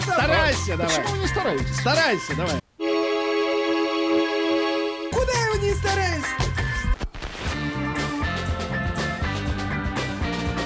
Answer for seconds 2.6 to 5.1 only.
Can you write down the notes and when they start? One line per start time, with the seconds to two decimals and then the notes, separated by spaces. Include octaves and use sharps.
2.78 E4 G#4 C#5 C#6